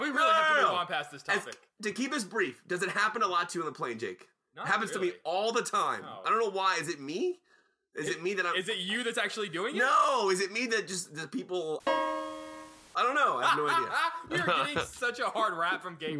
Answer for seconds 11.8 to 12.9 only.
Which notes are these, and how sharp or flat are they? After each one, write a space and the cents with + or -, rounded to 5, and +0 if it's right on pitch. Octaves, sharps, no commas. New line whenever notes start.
D#4 +0 C#5 -40 A#5 +40